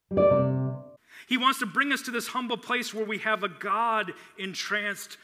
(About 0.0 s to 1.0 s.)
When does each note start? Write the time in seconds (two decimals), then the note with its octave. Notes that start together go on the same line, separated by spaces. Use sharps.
0.11 G3
0.17 D5
0.30 C3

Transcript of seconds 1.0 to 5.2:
He wants to bring us to this humble place where we have a God entranced